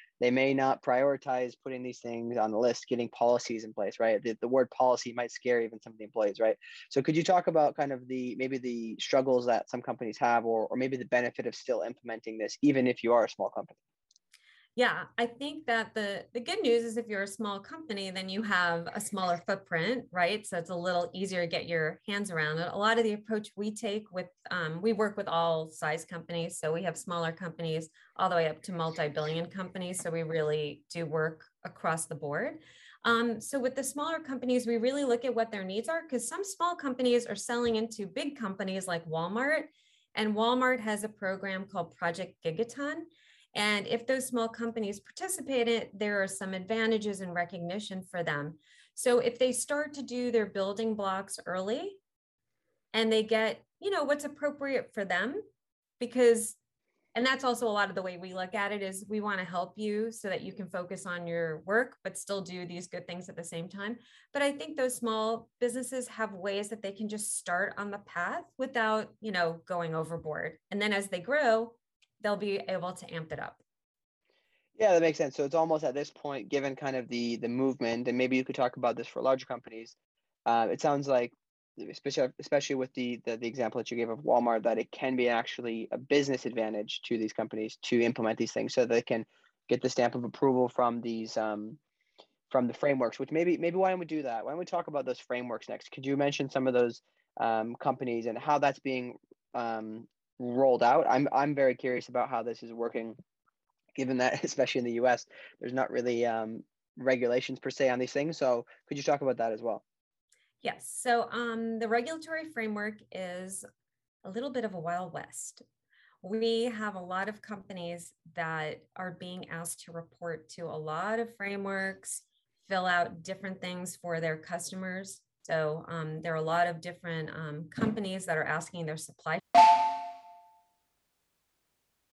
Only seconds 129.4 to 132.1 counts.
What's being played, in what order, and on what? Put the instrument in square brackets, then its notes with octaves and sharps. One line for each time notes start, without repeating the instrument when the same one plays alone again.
[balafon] F5 A5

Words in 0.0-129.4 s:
they may not prioritize putting these things on the list, getting policies in place, right? The, the word policy might scare even some of the employees, right? So could you talk about kind of the maybe the struggles that some companies have or, or maybe the benefit of still implementing this, even if you are a small company? Yeah i think that the the good news is if you're a small company then you have a smaller footprint right? So it's a little easier to get your hands around it. A lot of the approach we take with um, we work with all size companies. So we have smaller companies all the way up to multi-billion companies. So we really do work across the board. Um, so with the smaller companies we really look at what their needs are because some small companies are selling into big companies like walmart. And walmart has a program called project gigaton and if those small companies participate in it, there are some advantages and recognition for them. So if they start to do their building blocks early and they get, you know, what's appropriate for them, because and that's also a lot of the way we look at it is we want to help you so that you can focus on your work but still do these good things at the same time but i think those small businesses have ways that they can just start on the path without you know going overboard and then as they grow they'll be able to amp it up. Yeah, that makes sense. So it's almost at this point, given kind of the the movement, and maybe you could talk about this for larger companies. Uh, it sounds like, especially especially with the, the the example that you gave of Walmart, that it can be actually a business advantage to these companies to implement these things, so they can get the stamp of approval from these um, from the frameworks. Which maybe maybe why don't we do that? Why don't we talk about those frameworks next? Could you mention some of those um, companies and how that's being um, rolled out. I'm I'm very curious about how this is working, given that especially in the U.S. there's not really um, regulations per se on these things. So could you talk about that as well? Yes. So um, the regulatory framework is a little bit of a wild west. We have a lot of companies that are being asked to report to a lot of frameworks, fill out different things for their customers. So um, there are a lot of different um, companies that are asking their supply